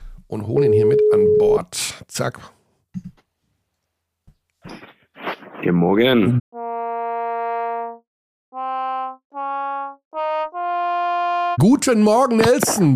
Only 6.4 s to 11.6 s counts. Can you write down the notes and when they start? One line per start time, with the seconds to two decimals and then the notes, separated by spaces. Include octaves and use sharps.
6.55 A#3
8.55 C4
9.34 C#4
10.15 D#4
10.55 F4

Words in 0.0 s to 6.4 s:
und holen ihn hier mit an Bord. Zack. Guten Morgen.